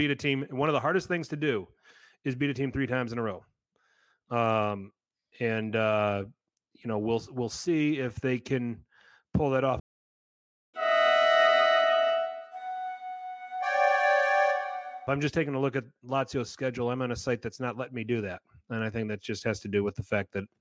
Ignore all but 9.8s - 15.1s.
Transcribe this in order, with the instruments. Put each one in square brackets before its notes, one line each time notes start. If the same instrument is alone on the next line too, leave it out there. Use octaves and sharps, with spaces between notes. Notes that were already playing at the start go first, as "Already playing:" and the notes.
[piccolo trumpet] D#5 [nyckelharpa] E5 F#5
[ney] F#5
[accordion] C#5 D5 G5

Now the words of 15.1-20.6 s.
I'm just taking a look at Lazio's schedule. I'm on a site that's not letting me do that, and I think that just has to do with the fact that